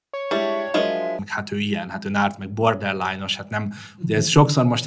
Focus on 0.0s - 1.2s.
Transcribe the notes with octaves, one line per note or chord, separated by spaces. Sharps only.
C#5
G3 G#3 D4 E4 G4 E5
F3 F#3 G#3 D4 F4 A#4 E5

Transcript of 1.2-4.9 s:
meg hát ő ilyen, hát ő nárt, meg borderline-os, hát nem, ugye ez sokszor most